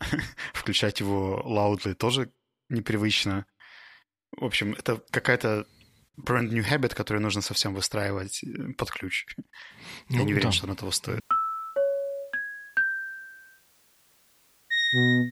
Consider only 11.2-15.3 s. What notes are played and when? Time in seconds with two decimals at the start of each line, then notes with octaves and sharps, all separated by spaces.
11.31 E6
11.76 C#5
12.33 G#6
12.77 G6
14.70 A#6
14.92 B2